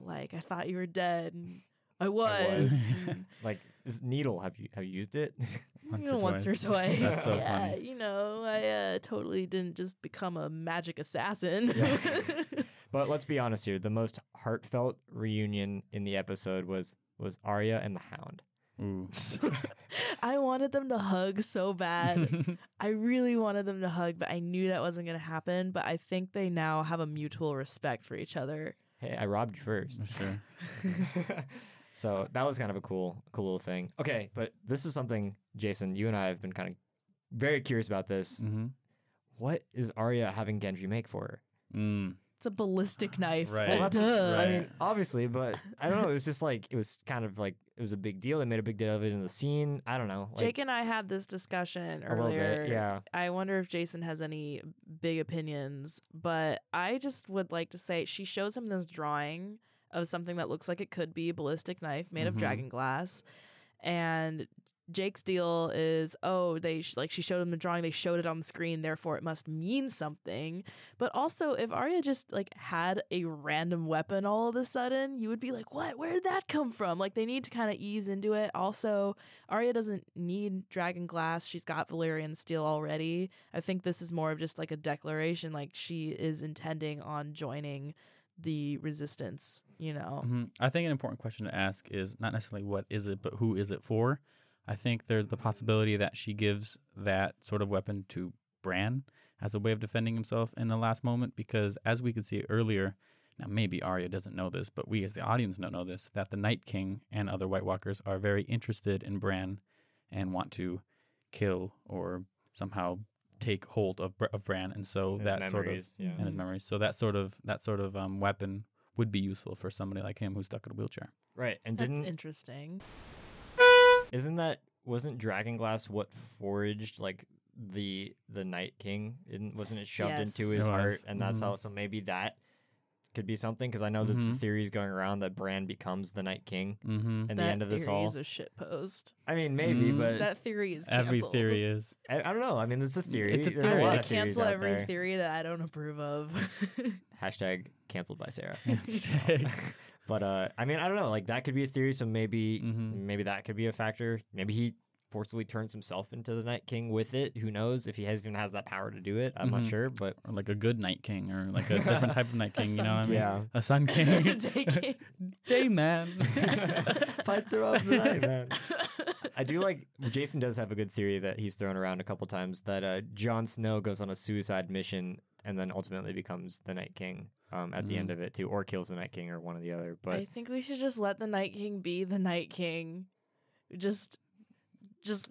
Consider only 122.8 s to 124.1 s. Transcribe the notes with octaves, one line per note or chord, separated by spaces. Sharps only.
B4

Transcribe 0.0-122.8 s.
like I thought you were dead. And I was. was. Like this needle. Have you have you used it? Once or once or twice. twice. That's so yeah, funny. you know, I uh, totally didn't just become a magic assassin. But let's be honest here. The most heartfelt reunion in the episode was was Arya and the Hound. Ooh. I wanted them to hug so bad. I really wanted them to hug, but I knew that wasn't going to happen. But I think they now have a mutual respect for each other. Hey, I robbed you first. Sure. So that was kind of a cool, cool little thing. Okay, but this is something, Jason, you and I have been kind of very curious about this. hmm What is Arya having Gendry make for her? Mm. It's a ballistic knife. Right. Well, that's, Duh. I mean, obviously, but I don't know. It was just like it was kind of like it was a big deal. They made a big deal of it in the scene. I don't know. Like, Jake and I had this discussion a little earlier. bit, yeah. I wonder if Jason has any big opinions, but I just would like to say she shows him this drawing of something that looks like it could be a ballistic knife made of Mhm. dragon glass. And Jake's deal is, oh, they sh- like she showed him the drawing, they showed it on the screen, therefore it must mean something. But also, if Arya just like had a random weapon all of a sudden, you would be like, what? Where did that come from? Like they need to kind of ease into it. Also, Arya doesn't need dragon glass. She's got Valyrian steel already. I think this is more of just like a declaration, like she is intending on joining the resistance, you know? Mhm. I think an important question to ask is not necessarily what is it, but who is it for? I think there's the possibility that she gives that sort of weapon to Bran as a way of defending himself in the last moment, because as we could see earlier, now maybe Arya doesn't know this, but we as the audience don't know this, that the Night King and other White Walkers are very interested in Bran and want to kill or somehow take hold of, Br- of Bran, and so His that sort of yeah. and his memories. So that sort of that sort of um, weapon would be useful for somebody like him who's stuck in a wheelchair. right. And That's didn't interesting.